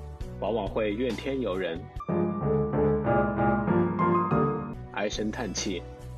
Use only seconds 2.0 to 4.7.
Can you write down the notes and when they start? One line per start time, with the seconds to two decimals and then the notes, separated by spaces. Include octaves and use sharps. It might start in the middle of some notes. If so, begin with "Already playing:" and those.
Already playing: D6
2.08 G2 F3 G#3
2.41 D2 D3 G#3
2.73 D2 D3 G#3
3.04 C2 A#2 G#3
3.36 C2 A#2 G#3
3.67 G2 F3 A#3
3.99 G2 F3 A#3 C6
4.15 D#6
4.31 D#2 D3 G3 A#3 D#6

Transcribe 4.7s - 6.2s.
唉声叹气，